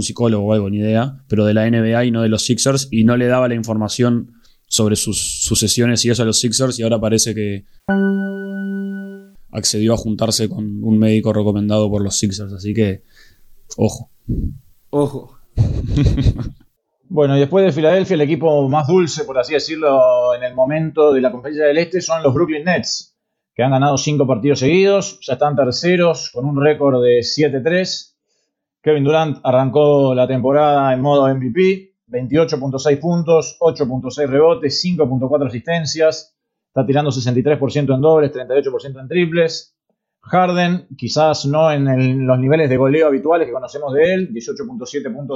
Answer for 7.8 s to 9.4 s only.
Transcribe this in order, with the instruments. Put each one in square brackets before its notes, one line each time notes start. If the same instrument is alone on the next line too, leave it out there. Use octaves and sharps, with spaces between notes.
[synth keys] G3 F#6